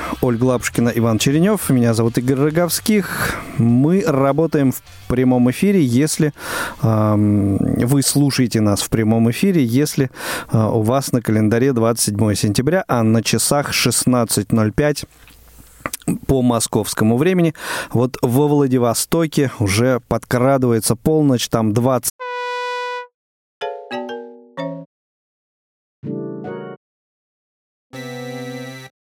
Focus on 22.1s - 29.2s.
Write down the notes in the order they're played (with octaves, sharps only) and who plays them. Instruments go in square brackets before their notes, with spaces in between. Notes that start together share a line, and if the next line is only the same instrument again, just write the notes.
[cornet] B4
[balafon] G#4 A4 B4 C#5 F5 A5
B3 F#4 D5 G5 A5
A#4 G#5
E3 C#4 C5 C#5 E5
[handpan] C#3 E3 G3 A3 D4
F#4 A#4 C#5 D#5 F#5
[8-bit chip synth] C3 C4 B6 [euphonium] B3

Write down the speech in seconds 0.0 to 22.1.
Ольга Лапушкина, Иван Черенев. Меня зовут Игорь Роговских. Мы работаем в прямом эфире, если э, вы слушаете нас в прямом эфире, если э, у вас на календаре 27 сентября, а на часах 16.05 по московскому времени. Вот во Владивостоке уже подкрадывается полночь, там